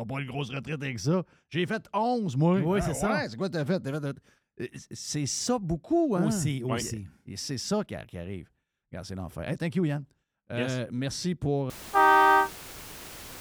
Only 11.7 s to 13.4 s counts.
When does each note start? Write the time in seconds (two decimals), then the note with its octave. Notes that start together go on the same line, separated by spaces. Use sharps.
11.94 D#4 G4